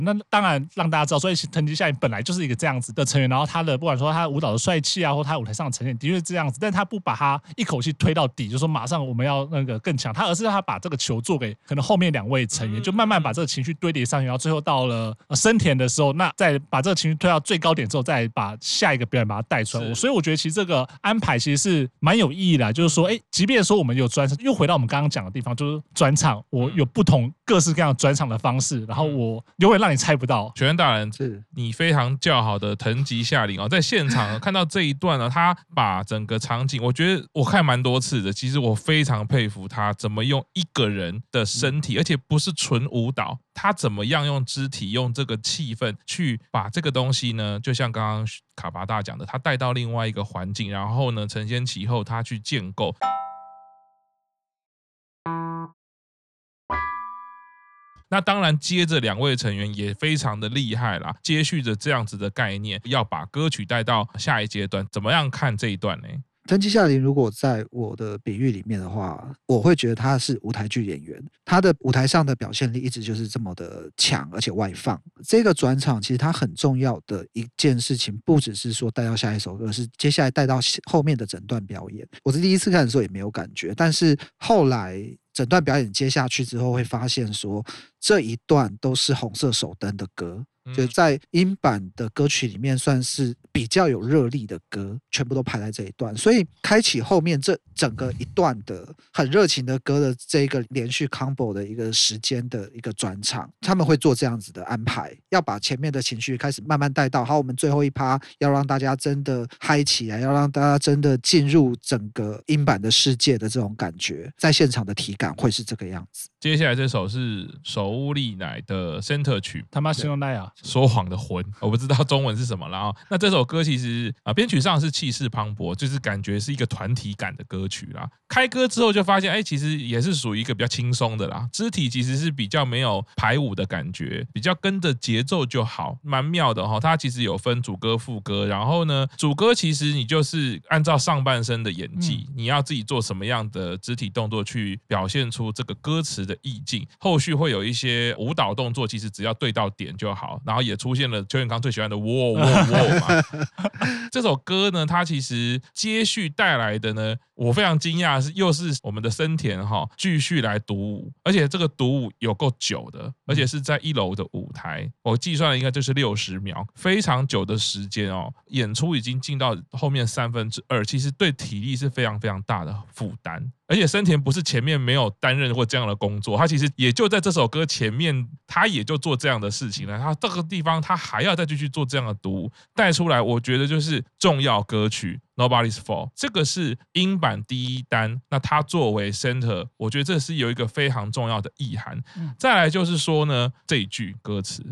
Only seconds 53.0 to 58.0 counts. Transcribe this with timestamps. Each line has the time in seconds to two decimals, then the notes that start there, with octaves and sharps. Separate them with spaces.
53.01 E5 G5 B5 E6
55.26 E3
56.70 B5 D6 G#6 B6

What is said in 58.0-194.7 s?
那当然，接着两位成员也非常的厉害啦，接续着这样子的概念，要把歌曲带到下一阶段。怎么样看这一段呢？藤崎夏铃，如果在我的比喻里面的话，我会觉得他是舞台剧演员，他的舞台上的表现力一直就是这么的强，而且外放。这个转场其实他很重要的一件事情，不只是说带到下一首歌，是接下来带到后面的整段表演。我是第一次看的时候也没有感觉，但是后来整段表演接下去之后，会发现说这一段都是红色手灯的歌。就在英版的歌曲里面，算是比较有热力的歌，全部都排在这一段，所以开启后面这整个一段的很热情的歌的这个连续 combo 的一个时间的一个转场，他们会做这样子的安排，要把前面的情绪开始慢慢带到，好，我们最后一趴要让大家真的嗨起来，要让大家真的进入整个英版的世界的这种感觉，在现场的体感会是这个样子。接下来这首是手屋丽乃的 center 曲，他妈形容奈啊。说谎的魂， 我不知道中文是什么。然后，那这首歌其实啊，编曲上是气势磅礴，就是感觉是一个团体感的歌曲啦。开歌之后就发现，哎，其实也是属于一个比较轻松的啦。肢体其实是比较没有排舞的感觉，比较跟着节奏就好，蛮妙的哈。它其实有分主歌、副歌，然后呢，主歌其实你就是按照上半身的演技，你要自己做什么样的肢体动作去表现出这个歌词的意境。后续会有一些舞蹈动作，其实只要对到点就好。然后也出现了邱永康最喜欢的“喔喔喔”嘛。这首歌呢，它其实接续带来的呢，我非常惊讶是，又是我们的森田哈继续来独舞，而且这个独舞有够久的，而且是在一楼的舞台，我计算了应该就是六十秒，非常久的时间哦。演出已经进到后面三分之二，其实对体力是非常非常大的负担。而且森田不是前面没有担任过这样的工作，他其实也就在这首歌前面，他也就做这样的事情了。他这个地方他还要再继续做这样的读带出来，我觉得就是重要歌曲。Nobody's Fault，这个是英版第一单，那它作为 center，我觉得这是有一个非常重要的意涵。再来就是说呢，这一句歌词，